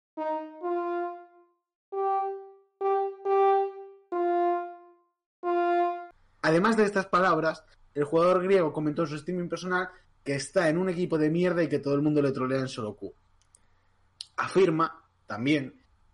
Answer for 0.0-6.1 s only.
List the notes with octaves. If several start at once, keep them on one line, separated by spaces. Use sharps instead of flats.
D#4
F4
G4
G4
G4
F4
F4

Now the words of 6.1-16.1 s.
Además de estas palabras, el jugador griego comentó en su streaming personal que está en un equipo de mierda y que todo el mundo le trolea en solo Q. Afirma, también,